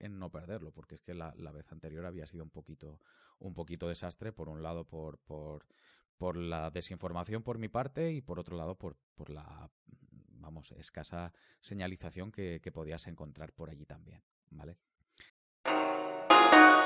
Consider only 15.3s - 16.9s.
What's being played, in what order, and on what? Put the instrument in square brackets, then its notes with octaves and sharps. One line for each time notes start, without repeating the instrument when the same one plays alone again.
[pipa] C3 D#3 F#3
C#3 F#3 A#3 F4 G#4
D#4 F#4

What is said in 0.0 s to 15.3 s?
no perderlo, porque es que la, vez anterior había sido un poquito, un poquito desastre, por un lado por, por, por la desinformación por mi parte y por otro lado por, por la, vamos, escasa señalización que, podías encontrar por allí también, ¿vale?